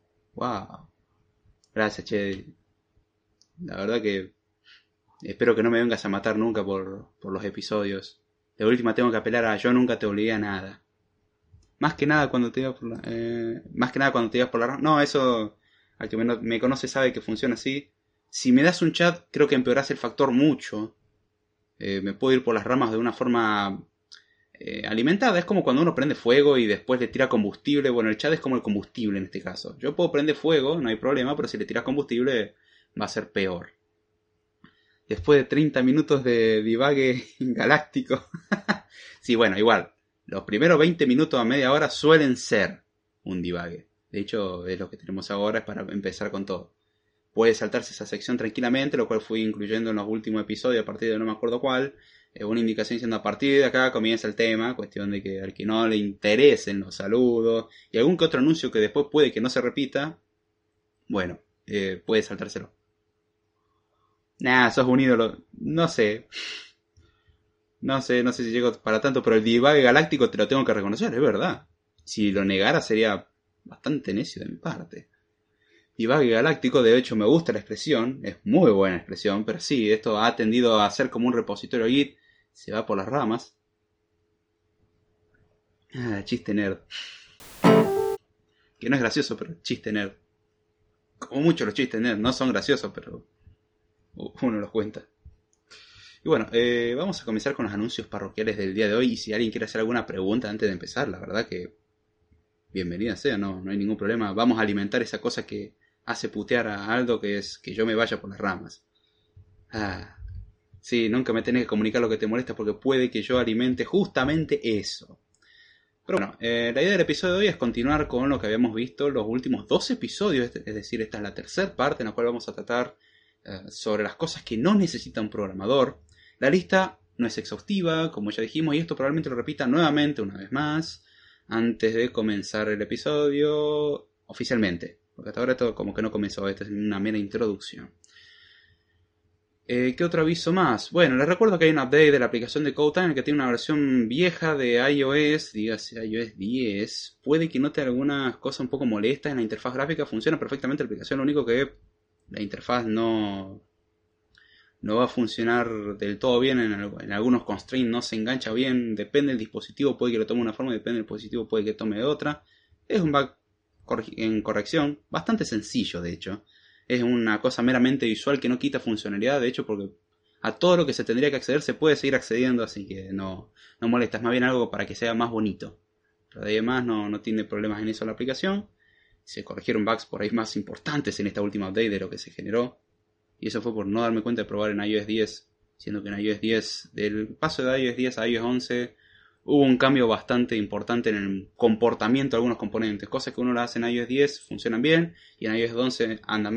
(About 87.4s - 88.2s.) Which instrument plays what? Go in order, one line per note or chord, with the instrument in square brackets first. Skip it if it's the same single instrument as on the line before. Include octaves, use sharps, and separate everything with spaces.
[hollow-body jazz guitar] F2 C#3 F3 A3 [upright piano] G4
[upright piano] G4
G4
A4